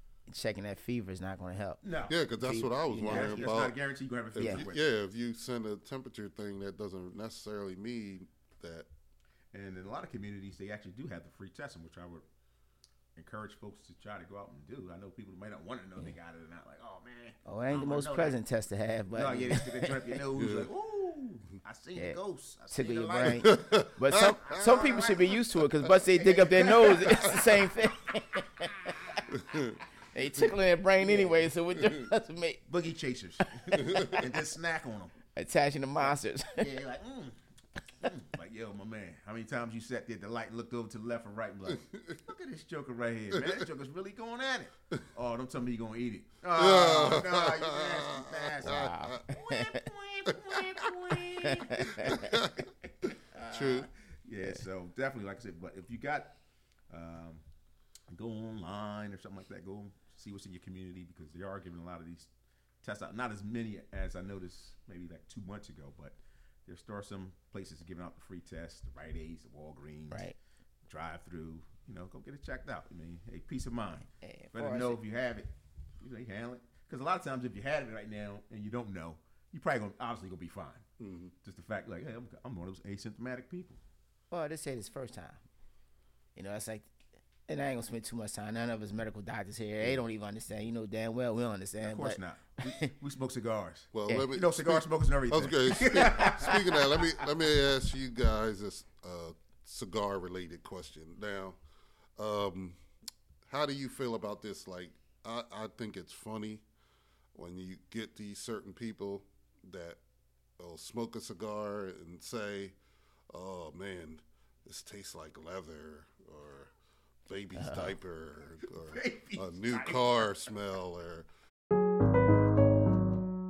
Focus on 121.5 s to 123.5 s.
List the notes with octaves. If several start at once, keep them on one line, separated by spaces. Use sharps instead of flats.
F#3 G#4
G#1
B4
G#2
G#1 C#5
F#3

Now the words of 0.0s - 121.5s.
Checking that fever is not going to help. No, yeah, because that's what I was Yeah, wondering about. that's not a about. guarantee you're gonna have a Yeah. fever. with. Yeah, if you send a temperature thing, that doesn't necessarily mean that. And in a lot of communities, they actually do have the free testing, which I would encourage folks to try to go out and do. I know people might not want to know they got it or not. Like, oh man, Oh, it ain't the most pleasant test to have, but No, yeah, they stick a drip your nose. Yeah. Like, ooh, I seen Yeah. the ghost. I seen tickle your brain. But some some people should be used to it because once they dig up their nose, it's the same thing. They tickling their brain anyway, so it just make Boogie chasers, and just snack on them. attaching the monsters. Yeah, like, mm. like, yo, my man, how many times you sat there the light looked over to the left or right and like, look at this joker right here, man. This joker's really going at it. Oh, don't tell me you're gonna eat it. Oh, no, you nasty bastard. True. Yeah, so definitely, like I said, but if you got, um, go online or something like that, go see what's in your community because they are giving a lot of these tests out. Not as many as I noticed maybe like two months ago, but there are some places giving out the free tests, the Rite Aids, the Walgreens, Right. drive through. You know, go get it checked out. I mean, hey, peace of mind. Yeah, Better know if you have it. You know, you handle it. Because a lot of times, if you have it right now and you don't know, you probably gonna obviously gonna be fine. Mm-hmm. Just the fact, like, hey, I'm, I'm one of those asymptomatic people. well, they say this first time. You know, it's like, and I ain't gonna spend too much time. None of us medical doctors here, they don't even understand. You know damn well we don't understand. Of course but- not. We, we smoke cigars. Well, Yeah. let me. You know, cigar smokers and everything. Okay. Speak, speaking of that, let me let me ask you guys a uh, cigar related question. Now, um, how do you feel about this? Like, I, I think it's funny when you get these certain people that will smoke a cigar and say, "Oh man, this tastes like leather," or baby's uh-huh. diaper, or Baby's a new diaper. car smell, or